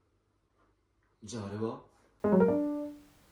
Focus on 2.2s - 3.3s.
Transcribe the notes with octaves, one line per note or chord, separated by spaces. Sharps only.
G#3
F#3
A#4
D4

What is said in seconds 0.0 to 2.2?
うじゃああれは？